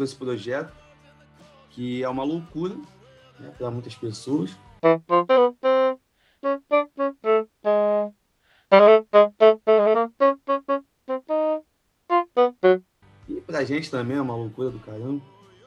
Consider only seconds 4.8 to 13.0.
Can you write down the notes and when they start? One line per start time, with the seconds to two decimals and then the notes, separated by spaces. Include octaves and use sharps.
4.84 E3
5.11 F3
5.30 C4
5.37 B3
5.64 C4
6.45 C#4
6.72 D4
6.99 C#4
7.26 A3
7.66 G#3
8.72 G3
8.79 G#3
8.87 A3
9.14 G#3
9.41 A3
9.68 A3
9.79 G#3
9.86 A3
9.95 A#3
10.21 C#4
10.49 C#4
10.69 C#4
11.09 C4
11.30 D#4
12.11 F4
12.37 B3
12.64 F#3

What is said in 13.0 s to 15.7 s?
E para a gente também é uma loucura do caramba.